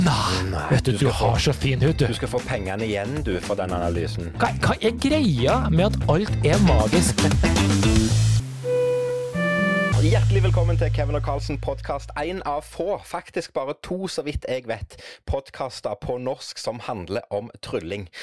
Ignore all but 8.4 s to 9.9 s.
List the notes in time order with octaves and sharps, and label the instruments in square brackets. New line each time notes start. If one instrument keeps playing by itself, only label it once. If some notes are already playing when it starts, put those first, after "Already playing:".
Already playing: [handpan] C3
[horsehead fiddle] B4
[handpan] F3 [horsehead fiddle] D5
[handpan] G3